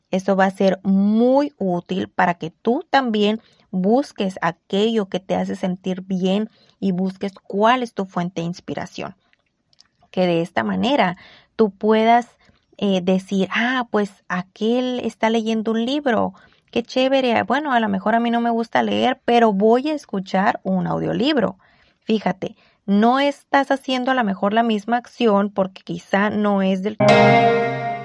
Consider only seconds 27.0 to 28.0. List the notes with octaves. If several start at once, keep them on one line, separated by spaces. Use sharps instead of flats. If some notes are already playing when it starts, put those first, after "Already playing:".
Already playing: C3 G#3
A#3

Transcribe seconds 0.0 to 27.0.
eso va a ser muy útil para que tú también busques aquello que te hace sentir bien y busques cuál es tu fuente de inspiración. Que de esta manera tú puedas eh, decir, ah, pues aquel está leyendo un libro, qué chévere, bueno, a lo mejor a mí no me gusta leer, pero voy a escuchar un audiolibro. Fíjate, no estás haciendo a lo mejor la misma acción porque quizá no es del